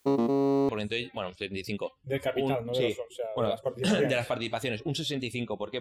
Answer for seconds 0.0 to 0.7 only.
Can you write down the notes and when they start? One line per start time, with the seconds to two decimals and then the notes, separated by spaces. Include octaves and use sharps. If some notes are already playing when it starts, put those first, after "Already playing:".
0.06 C#3
0.18 A#2
0.28 C#3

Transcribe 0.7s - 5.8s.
Porque entonces, bueno, un 75%. Del capital, un- no de, sí. los, o sea, de las participaciones. de las participaciones, un 65. ¿Por qué?